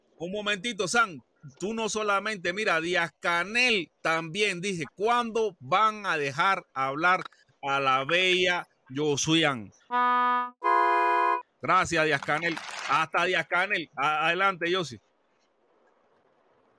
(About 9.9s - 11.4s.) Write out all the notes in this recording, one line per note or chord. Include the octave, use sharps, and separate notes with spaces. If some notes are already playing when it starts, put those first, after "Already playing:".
B3
F4 G#4 B4 C6